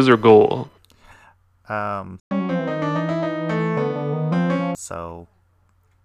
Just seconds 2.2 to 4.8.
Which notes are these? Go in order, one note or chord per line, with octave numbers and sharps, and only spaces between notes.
G3 C#4
F#3
F3 C4
E3
D#3 D#4
D4
E3 D#4
E4
D#4
A3
D3 B3
D3
D#3
F3 C4
C#4
F3